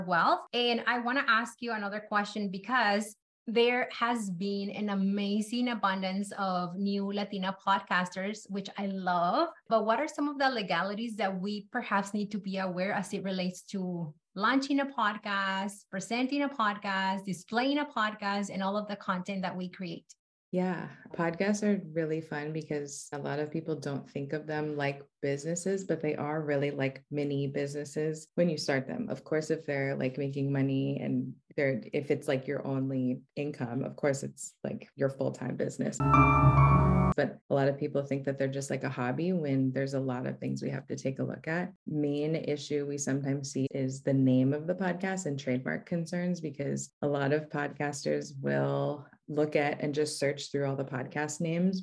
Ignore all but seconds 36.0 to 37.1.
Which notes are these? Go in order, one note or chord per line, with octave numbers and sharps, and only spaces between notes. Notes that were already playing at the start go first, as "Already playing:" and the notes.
Already playing: C#2 C#3 A5 E6
C#3 D6
C#2
C#6
F#3